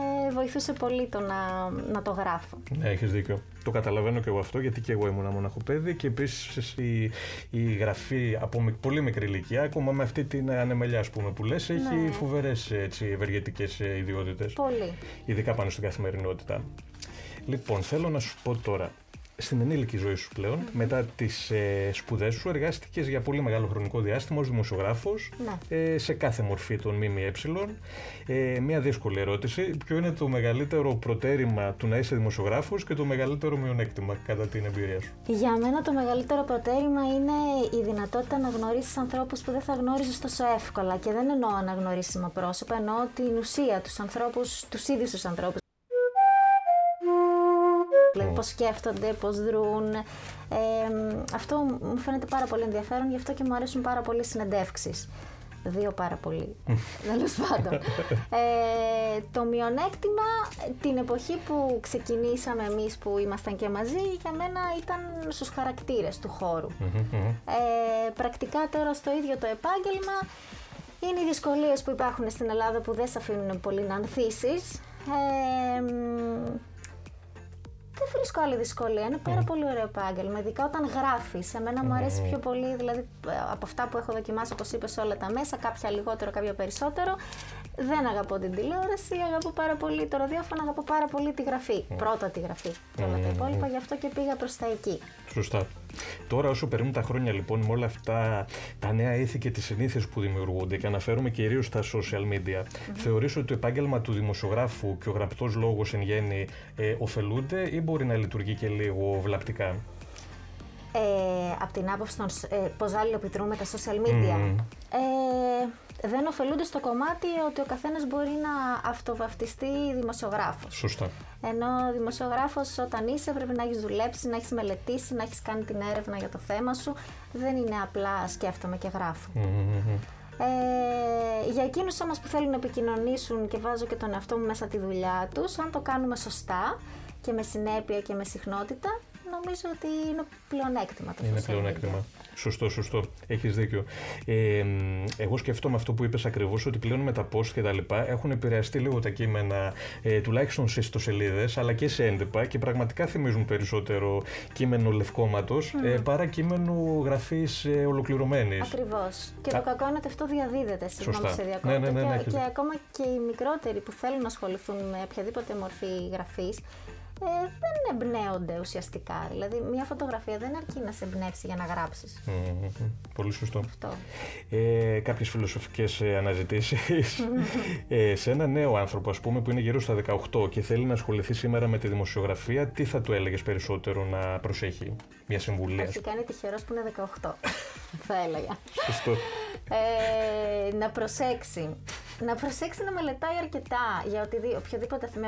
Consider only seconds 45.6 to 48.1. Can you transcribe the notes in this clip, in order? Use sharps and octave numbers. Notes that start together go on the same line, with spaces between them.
B4
G5
F5
F4
C#5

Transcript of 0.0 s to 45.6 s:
ε, βοηθούσε πολύ το να, να το γράφω. Ναι, έχεις δίκιο. Το καταλαβαίνω και εγώ αυτό, γιατί και εγώ ήμουν μοναχοπέδι και επίσης η, η γραφή από πολύ μικρή ηλικία, ακόμα με αυτή την ανεμελιά πούμε, που λες, έχει ναι. φοβερές ευεργετικές ε, ιδιότητες. Πολύ. Ειδικά πάνω στην καθημερινότητα. Λοιπόν, θέλω να σου πω τώρα, στην ενήλικη ζωή σου πλέον, μετά τις ε, σπουδές σου, εργάστηκες για πολύ μεγάλο χρονικό διάστημα ως δημοσιογράφος ναι. ε, σε κάθε μορφή των ΜΜΕ. Ε, μία δύσκολη ερώτηση. Ποιο είναι το μεγαλύτερο προτέρημα του να είσαι δημοσιογράφος και το μεγαλύτερο μειονέκτημα κατά την εμπειρία σου; Για μένα το μεγαλύτερο προτέρημα είναι η δυνατότητα να γνωρίσεις ανθρώπους που δεν θα γνώριζες τόσο εύκολα. Και δεν εννοώ αναγνωρίσιμα πρόσωπα, εννοώ την ουσία τους ανθρώπους, τους ίδιους τους ανθρώπους.